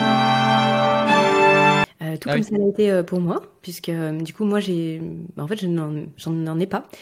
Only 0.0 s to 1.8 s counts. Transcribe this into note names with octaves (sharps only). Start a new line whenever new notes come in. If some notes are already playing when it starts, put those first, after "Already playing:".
Already playing: C3 A3 D4 G5
D3 G3 D4 A5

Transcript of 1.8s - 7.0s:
Tout ah comme ça a été pour moi. puisque euh, du coup moi j'ai, en fait je n'en ai pas.